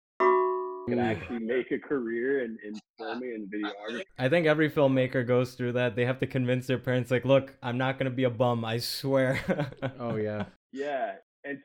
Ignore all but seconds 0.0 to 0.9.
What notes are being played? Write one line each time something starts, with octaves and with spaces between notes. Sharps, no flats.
D4 F#4 E5 B5 C#6 D6